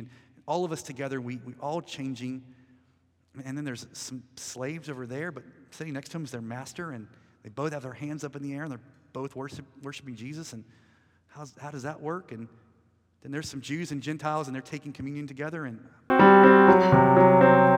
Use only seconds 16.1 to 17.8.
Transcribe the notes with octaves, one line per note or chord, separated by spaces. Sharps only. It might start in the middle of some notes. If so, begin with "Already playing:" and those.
Already playing: C4 F#4
G3
C4
F#3
C3
F#3
C4